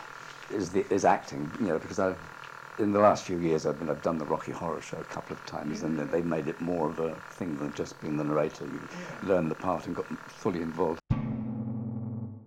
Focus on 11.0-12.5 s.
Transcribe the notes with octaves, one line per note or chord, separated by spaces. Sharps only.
G#2 B2 A3 C4